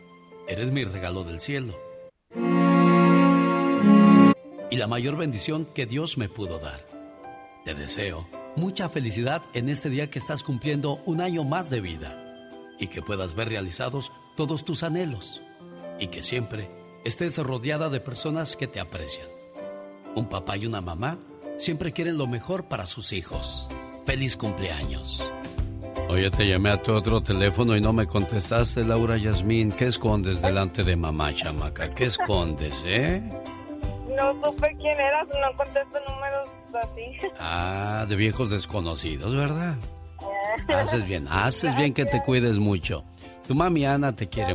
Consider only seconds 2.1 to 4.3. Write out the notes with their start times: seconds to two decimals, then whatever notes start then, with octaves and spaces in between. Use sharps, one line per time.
2.33 F3 A#3 C#4
3.78 A#2 F3 G#3 C#4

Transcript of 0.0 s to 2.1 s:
Eres mi regalo del cielo